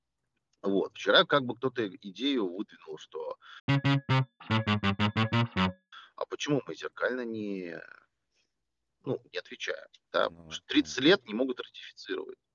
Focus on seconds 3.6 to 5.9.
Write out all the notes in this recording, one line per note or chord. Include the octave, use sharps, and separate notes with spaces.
C#3
C#3
C3
A2
G#2
G2
G#2
A2
A#2
F#2